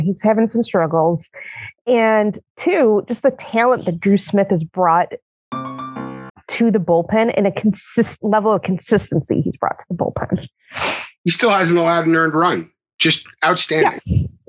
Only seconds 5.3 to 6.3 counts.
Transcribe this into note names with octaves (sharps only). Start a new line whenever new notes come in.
C3 D6
C#6
D6
C2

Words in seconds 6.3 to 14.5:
to the bullpen and a consist level of consistency he's brought to the bullpen. he still hasn't allowed an earned run. Just outstanding.